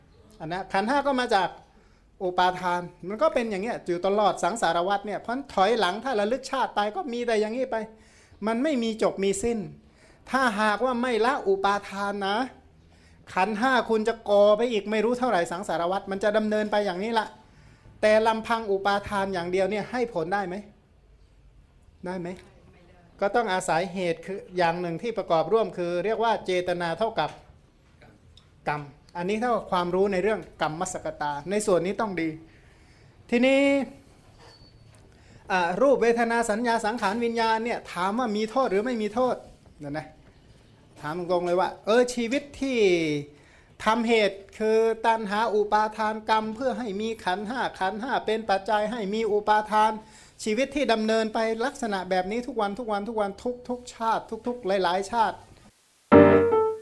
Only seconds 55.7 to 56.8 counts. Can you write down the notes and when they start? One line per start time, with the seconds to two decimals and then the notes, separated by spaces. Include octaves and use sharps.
56.12 F#2 D3 G3 A#3 D4 A#4
56.32 A#4
56.52 A4